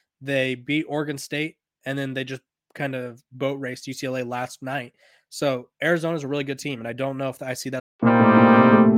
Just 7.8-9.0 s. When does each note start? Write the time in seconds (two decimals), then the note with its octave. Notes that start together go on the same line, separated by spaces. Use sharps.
8.02 A#2 G3 A#3 D#4 G4 C5
8.20 A2
8.37 A#2
8.55 C3
8.73 A3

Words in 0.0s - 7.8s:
They beat Oregon State, and then they just kind of boat raced UCLA last night. So Arizona is a really good team, and I don't know if I see that